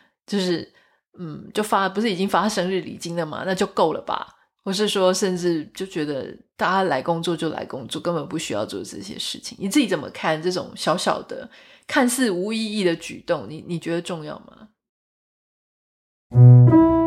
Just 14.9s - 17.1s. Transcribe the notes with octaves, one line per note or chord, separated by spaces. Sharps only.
B2
E4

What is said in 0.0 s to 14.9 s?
就是嗯，就发不是已经发生日礼金了吗？那就够了吧？或是说，甚至就觉得大家来工作就来工作，根本不需要做这些事情。你自己怎么看这种小小的、看似无意义的举动？你你觉得重要吗？